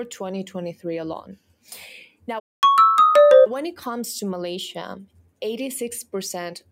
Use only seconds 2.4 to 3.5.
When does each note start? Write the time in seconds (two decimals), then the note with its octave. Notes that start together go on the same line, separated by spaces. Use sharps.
2.63 C#6
2.78 E6
2.98 D#6
3.15 D5
3.31 C5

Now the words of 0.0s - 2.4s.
2023 alone. Now,